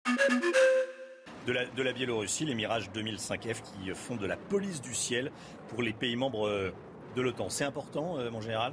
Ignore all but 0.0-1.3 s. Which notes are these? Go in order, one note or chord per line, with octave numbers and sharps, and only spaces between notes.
B3
C#5
B3
F4
C5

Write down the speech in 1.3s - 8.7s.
de la, Biélorussie, les Mirage 2005F qui font de la police du ciel pour les pays membres euh, de l'OTAN. C'est important, euh, mon général?